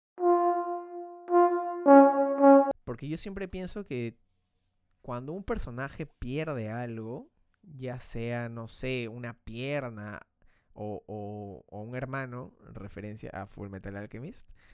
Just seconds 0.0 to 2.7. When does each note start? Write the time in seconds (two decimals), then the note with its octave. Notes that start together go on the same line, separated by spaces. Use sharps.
0.21 F4
1.31 F4
1.86 C#4
2.41 C#4